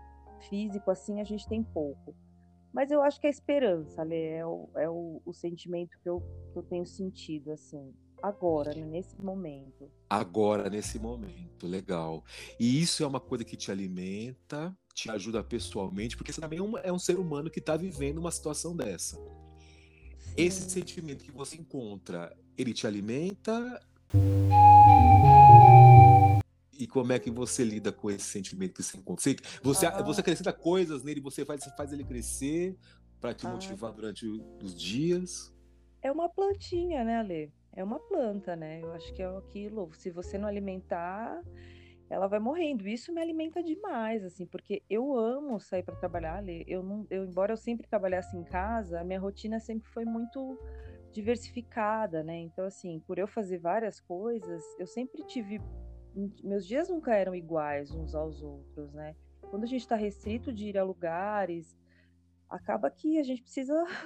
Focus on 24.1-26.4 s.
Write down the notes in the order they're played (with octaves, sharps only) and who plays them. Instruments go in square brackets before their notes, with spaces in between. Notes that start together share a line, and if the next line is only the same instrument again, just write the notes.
[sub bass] G2
[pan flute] G#5
[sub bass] G2 [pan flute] G5
[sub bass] E2
G2
[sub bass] C#3 [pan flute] G#5
[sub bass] A#2
[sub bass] B2 [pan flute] G5
[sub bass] G2